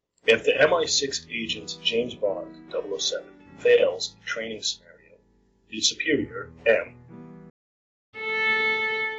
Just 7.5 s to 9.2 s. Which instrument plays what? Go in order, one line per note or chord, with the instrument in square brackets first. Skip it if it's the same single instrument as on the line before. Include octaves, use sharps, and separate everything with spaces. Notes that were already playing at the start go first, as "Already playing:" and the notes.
[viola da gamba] A4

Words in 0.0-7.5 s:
If the MI6 agent James Bond 007 fails a training scenario, his superior M